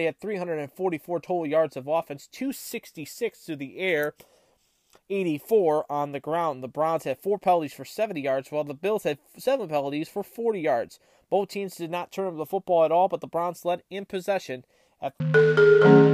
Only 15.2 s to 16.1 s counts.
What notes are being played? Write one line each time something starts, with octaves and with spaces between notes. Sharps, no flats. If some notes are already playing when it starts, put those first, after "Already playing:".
Already playing: D#3 B3
A4
G#4
D#3 F#3 A3 C#4 G#4